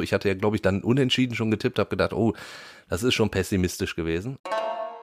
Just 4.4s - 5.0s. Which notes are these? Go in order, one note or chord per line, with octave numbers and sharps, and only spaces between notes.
F#3
A3
A#3